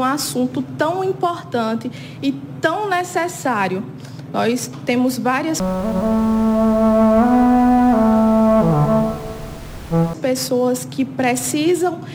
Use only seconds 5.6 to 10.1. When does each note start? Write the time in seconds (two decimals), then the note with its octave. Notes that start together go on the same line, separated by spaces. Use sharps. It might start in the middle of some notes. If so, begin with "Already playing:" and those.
Already playing: F#3
5.84 A3
5.93 F#3
6.01 A3
7.23 B3
7.93 A3
8.62 E3
8.74 D3
8.86 A3
9.92 E3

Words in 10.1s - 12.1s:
pessoas que precisam